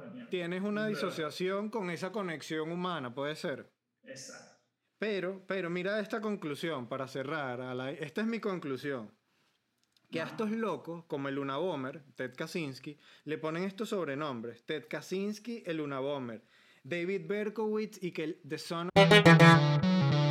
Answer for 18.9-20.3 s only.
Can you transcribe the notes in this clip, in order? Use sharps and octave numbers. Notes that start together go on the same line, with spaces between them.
E3 G3
G#3
D#3 E3
D3 E3
D3
F#3
C#3
D3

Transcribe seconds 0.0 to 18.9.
de mierda. Tienes una De disociación con esa conexión humana, puede ser. Exacto. Pero, pero mira esta conclusión para cerrar. a la- esta es mi conclusión. Que a estos locos, como el Unabomber, Ted Kaczynski, le ponen estos sobrenombres. Ted Kaczynski, el Unabomber. David Berkowitz y que el The Son